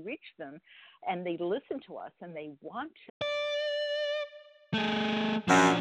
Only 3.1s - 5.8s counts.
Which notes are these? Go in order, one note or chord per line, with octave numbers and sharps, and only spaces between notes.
D5
A3 G#4
F#2 F3 D4